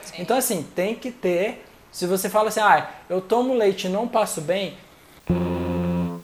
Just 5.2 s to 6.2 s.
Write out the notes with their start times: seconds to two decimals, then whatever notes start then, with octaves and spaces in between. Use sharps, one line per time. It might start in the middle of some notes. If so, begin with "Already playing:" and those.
5.29 F2 F3 F#3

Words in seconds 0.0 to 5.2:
Sim. Então, assim, tem que ter. Se você fala assim, ah, eu tomo leite e não passo bem,